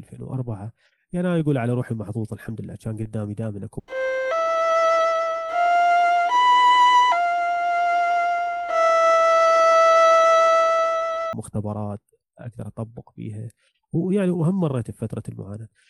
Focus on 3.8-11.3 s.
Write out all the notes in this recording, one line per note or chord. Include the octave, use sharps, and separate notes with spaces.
C5
E5
F5
B5
F5
E5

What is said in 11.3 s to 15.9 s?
مختبرات أقدر أطبق بيها. ويعني وهم مريت بفترة المعاناة.